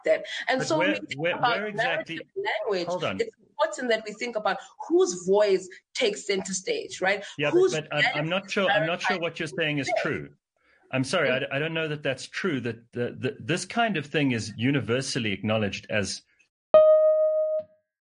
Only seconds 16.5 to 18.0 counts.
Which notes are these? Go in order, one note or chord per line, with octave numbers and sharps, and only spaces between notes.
D#5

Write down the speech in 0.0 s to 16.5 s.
that. And but so where, where, where exactly language. Hold on. It's important that we think about whose voice takes center stage, right? Yeah, but, but I'm, I'm not sure. I'm not sure what you're saying is true. I'm sorry, I, I, don't know that that's true. That the, the, this kind of thing is universally acknowledged as